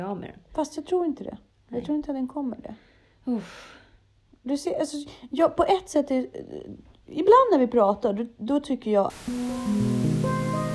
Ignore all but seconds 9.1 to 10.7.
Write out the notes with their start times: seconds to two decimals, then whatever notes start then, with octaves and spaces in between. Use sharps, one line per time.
9.28 B3
9.49 C5
9.66 G#3
9.80 B2
10.04 D#3
10.24 C5
10.53 D#5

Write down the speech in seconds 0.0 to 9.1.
av med den. Fast jag tror inte det. Jag tror inte att den kommer det. Uff. Du ser, alltså, jag, på ett sätt, är, ibland när vi pratar, då, då tycker jag